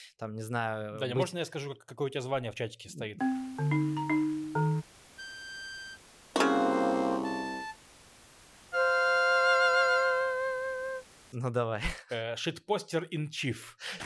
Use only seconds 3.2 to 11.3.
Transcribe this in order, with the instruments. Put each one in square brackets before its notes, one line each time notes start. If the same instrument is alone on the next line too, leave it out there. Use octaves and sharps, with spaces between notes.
[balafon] C4
D3
D#4
A#5
D#4
D#3
[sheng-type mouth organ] G6
[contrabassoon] C2 [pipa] C#3 F#4 [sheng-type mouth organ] A#3 C4 C5
[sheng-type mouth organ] A5
[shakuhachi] C5 [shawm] F5